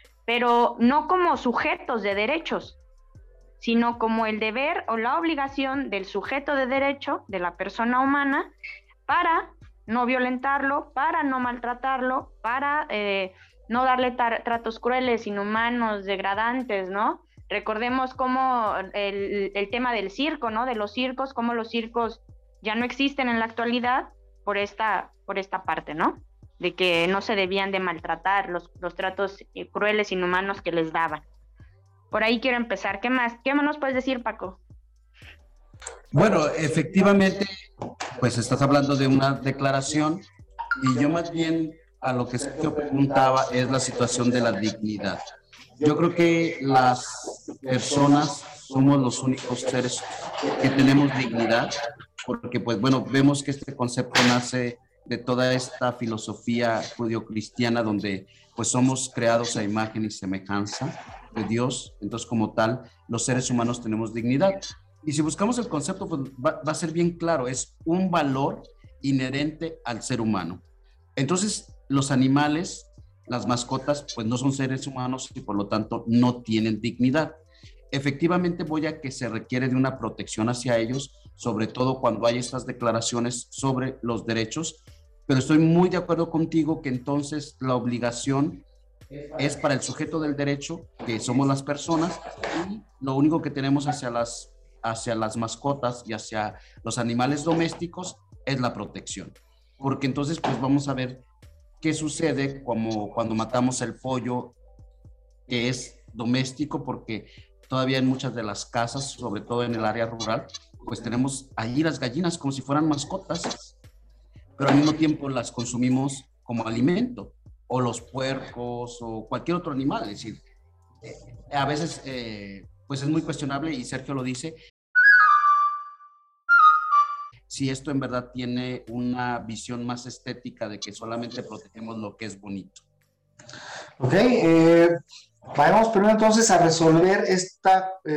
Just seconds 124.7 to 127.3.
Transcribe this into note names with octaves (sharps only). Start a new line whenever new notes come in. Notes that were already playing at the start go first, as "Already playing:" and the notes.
F#6
G#6
F#6
D#6
D6
F6
D#6
D6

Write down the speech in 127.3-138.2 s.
si esto en verdad tiene una visión más estética de que solamente protegemos lo que es bonito. Ok, eh, vamos primero entonces a resolver esta,